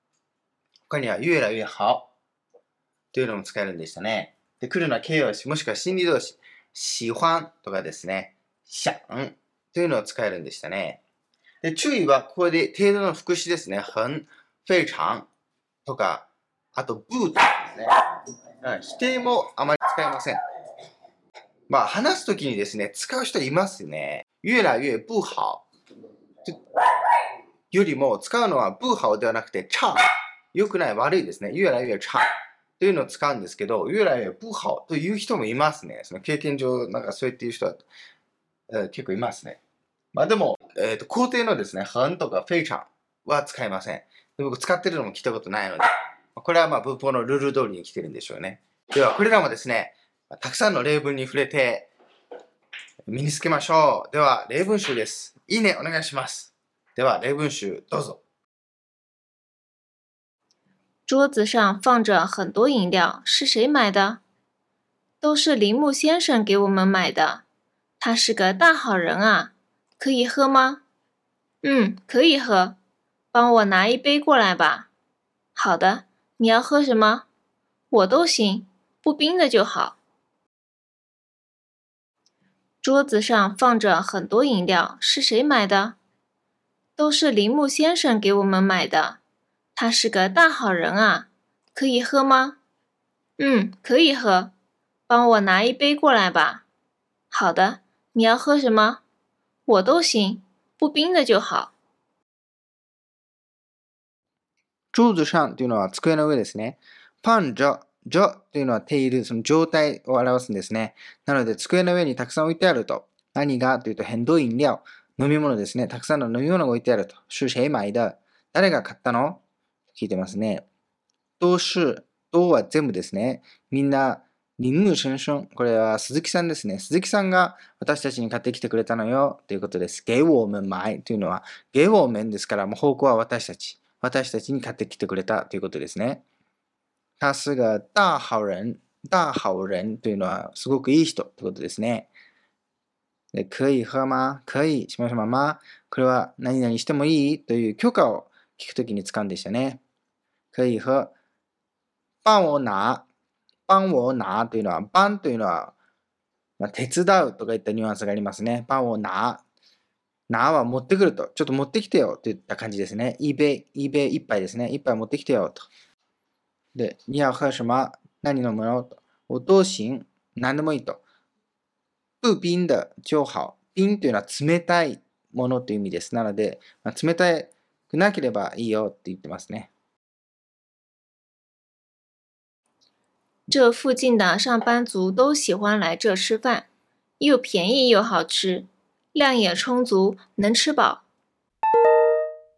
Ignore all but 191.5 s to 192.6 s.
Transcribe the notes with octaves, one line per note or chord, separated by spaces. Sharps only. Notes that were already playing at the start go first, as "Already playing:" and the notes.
A5
A#4
D#5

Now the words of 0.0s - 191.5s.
他には、越来越好。というのも使えるんでしたね。で、来るのは形容詞、もしくは心理動詞。喜欢とかですね。想というのを使えるんでしたね。で、注意は、ここで程度の副詞ですね。很、非常とか、あと、ブーとかですね。否定もあまり使えません。まあ、話すときにですね、使う人いますね。越来越不好。よりも、使うのは不好ではなくて、差。良くない、悪いですね。越来越差。というのを使うんですけど、越来越不好という人もいますね。その経験上、なんかそう言っていう人は、えー結構いますね。まあでも、えっ、と、肯定のですね、很とか非常は使いません。僕使ってるのも聞いたことないので、これはまあ文法のルール通りに来てるんでしょうね。では、これらもですね、たくさんの例文に触れて身につけましょう。では、例文集です。いいね、お願いします。では、例文集、どうぞ。桌子上放着很多饮料，是谁买的？都是铃木先生给我们买的。他是个大好人啊，可以喝吗？嗯，可以喝。帮我拿一杯过来吧。好的，你要喝什么？我都行，不冰的就好。桌子上放着很多饮料，是谁买的？都是铃木先生给我们买的。他是个大好人啊，可以喝吗？嗯，可以喝。帮我拿一杯过来吧。好的，你要喝什么？我都行，不冰的就好。桌子上というのは机の上ですね。パンジョ、ジョというのはテール、その状態を表すんですね。なので、机の上にたくさん置いてあると。何が？というと、変動飲料。飲み物ですね。たくさんの飲み物が置いてあると。是谁买的？誰が買ったの？聞いてますね。都是、都は全部ですね。みんな、リンシュン。これは鈴木さんですね。鈴木さんが私たちに買ってきてくれたのよ。ということです。给我们買というのは、给我们ですから、もう方向は私たち。私たちに買ってきてくれたということですね。他是个大好人。大好人というのは、すごくいい人ということですね。で、可以喝吗可以しましょうまこれは何々してもいい？という許可を聞くときに使うんでしたね。可以喝。帮我拿。帮我拿というのは、帮というのは、まあ、手伝うとかいったニュアンスがありますね。帮我拿。なは持ってくると。ちょっと持ってきてよといった感じですね。いいべ、いいべ一杯ですね。一杯持ってきてよと。で、你要喝什么？何飲むの？と。我都行。何でもいいと。不冰的就好。冰というのは冷たいものという意味です。なので、まあ、冷たくなければいいよって言ってますね。这附近的上班族都喜欢来这吃饭，又便宜又好吃，量也充足，能吃饱。